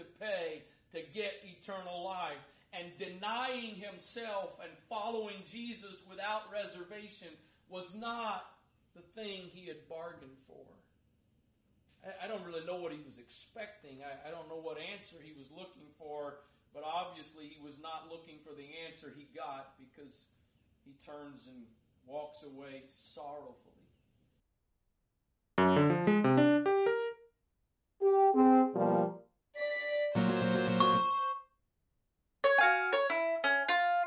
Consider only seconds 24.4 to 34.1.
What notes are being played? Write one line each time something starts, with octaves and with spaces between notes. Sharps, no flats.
F#2
D3
F3
G#3
C3
D4
G4
A#4
G4
C4 G#4
B2 F3 G3 A#3
D5 B6
A#2 F#3 A#3 C5
C#6
C#5
F#4 F5 G#5
C#5
E4
C#4
F4